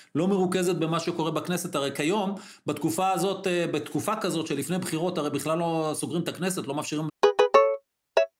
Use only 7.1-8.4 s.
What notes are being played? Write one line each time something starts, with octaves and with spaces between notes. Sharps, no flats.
G#4 B4
G#4 B4
A4 C#5
C#5 E5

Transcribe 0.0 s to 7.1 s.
לא מרוכזת במה שקורה בכנסת, הרי כיום, בתקופה הזאת, אה, בתקופה כזאת שלפני בחירות, הרי בכלל לא סוגרים את הכנסת, לא מאפשרים